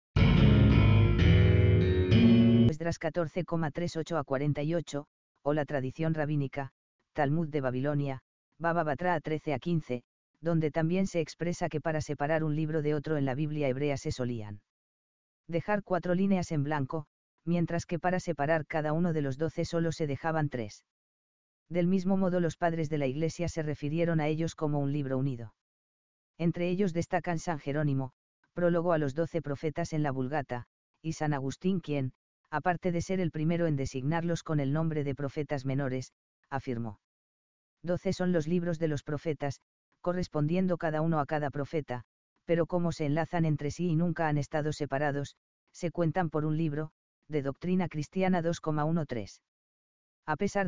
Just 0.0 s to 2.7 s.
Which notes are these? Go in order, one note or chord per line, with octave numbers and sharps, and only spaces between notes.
F#1 F2 D3 F#3
C#2 A2 C3
G#1 A#2
E2 G#2 B2
F#2
D2 A#2 F#3 A3